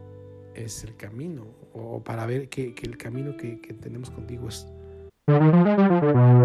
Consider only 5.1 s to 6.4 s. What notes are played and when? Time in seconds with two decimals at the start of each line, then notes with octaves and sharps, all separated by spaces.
5.28 D3
5.40 D#3
5.53 F3
5.65 G#3
5.77 G3
5.90 F3
6.02 D3
6.14 B2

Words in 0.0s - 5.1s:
es el camino o para ver que, el camino que, tenemos contigo es